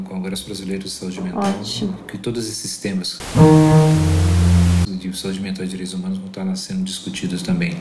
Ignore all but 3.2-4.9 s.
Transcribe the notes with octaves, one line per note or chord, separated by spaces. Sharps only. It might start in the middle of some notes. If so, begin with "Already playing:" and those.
D#3
F2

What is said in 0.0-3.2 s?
Congresso Brasileiro de Saúde Mental, Ótimo. que todos esses temas